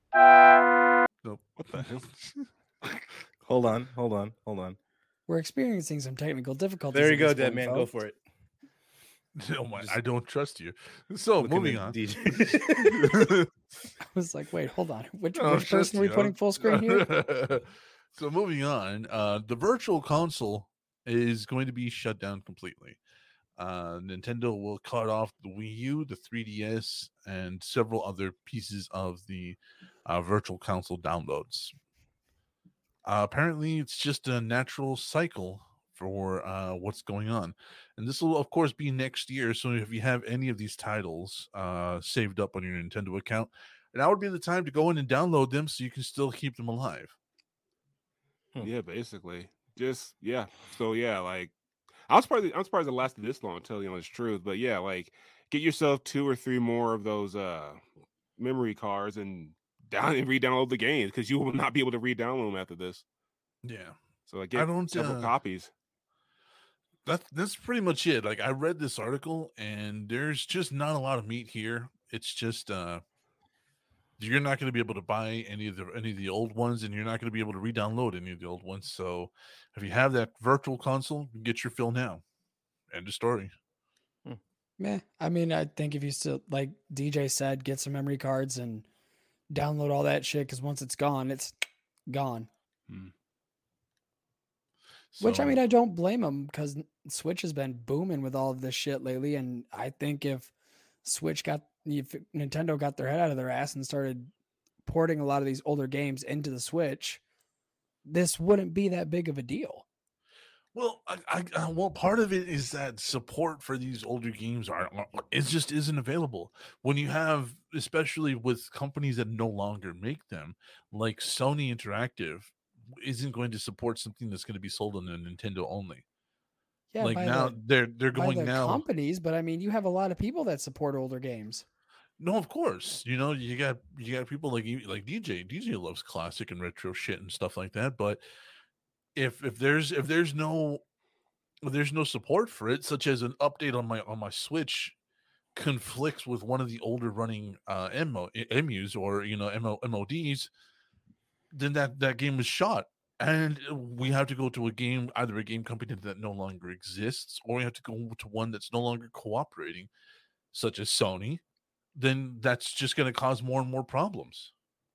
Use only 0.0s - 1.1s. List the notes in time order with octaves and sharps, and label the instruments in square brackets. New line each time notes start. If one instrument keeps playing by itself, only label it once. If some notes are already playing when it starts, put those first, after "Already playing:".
[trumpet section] B3 F4 E5 G5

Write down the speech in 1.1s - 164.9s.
Nope. What the hell? Hold on, hold on, hold on. We're experiencing some technical difficulties. There you go, dead point, man. Go for it. Oh my, I don't trust you. So Looking moving on. DJ. I was like, wait, hold on. Which, which person are we you. putting full screen here? So moving on, uh, the virtual console is going to be shut down completely. Uh, Nintendo will cut off the Wii U, the 3DS, and several other pieces of the uh, virtual console downloads. Uh, apparently, it's just a natural cycle for uh, what's going on, and this will, of course, be next year. So if you have any of these titles uh, saved up on your Nintendo account, now would be the time to go in and download them so you can still keep them alive. Yeah, basically. Just yeah. So yeah, like I was surprised. I'm surprised it lasted this long. to Tell you the honest truth, but yeah, like get yourself two or three more of those uh memory cards and down and re-download the games because you will not be able to re-download them after this. Yeah. So like I get don't, several uh, copies. That's that's pretty much it. Like I read this article and there's just not a lot of meat here. It's just uh you're not going to be able to buy any of the any of the old ones and you're not going to be able to re-download any of the old ones. So if you have that virtual console, you get your fill now. End of story. Hmm. Meh. I mean, I think if you still, like DJ said, get some memory cards and download all that shit because once it's gone, it's gone. Hmm. Which I mean, I don't blame them because Switch has been booming with all of this shit lately, and I think if Switch got if Nintendo got their head out of their ass and started porting a lot of these older games into the Switch, this wouldn't be that big of a deal. Well, I, I, I well, part of it is that support for these older games are it just isn't available when you have, especially with companies that no longer make them, like Sony Interactive, isn't going to support something that's going to be sold on a Nintendo only. Yeah, like now, the, they're they're going now. companies, but I mean, you have a lot of people that support older games. No, of course. You know, you got you got people like like DJ. DJ loves classic and retro shit and stuff like that. But if if there's if there's no if there's no support for it, such as an update on my on my Switch conflicts with one of the older running uh MO, MUs or you know MO, MODs, then that that game is shot. And we have to go to a game, either a game company that no longer exists, or we have to go to one that's no longer cooperating, such as Sony, then that's just going to cause more and more problems.